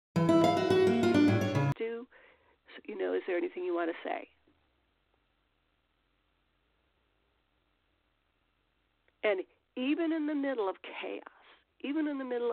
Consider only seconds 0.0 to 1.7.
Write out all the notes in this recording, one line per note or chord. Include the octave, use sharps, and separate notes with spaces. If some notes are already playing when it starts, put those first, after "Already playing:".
E3
E4
F5
F#4
F#4
A#3
F4
D4
A2
C#5
C#3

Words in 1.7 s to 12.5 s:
do? You know, is there anything you want to say?" And even in the middle of chaos, even in the middle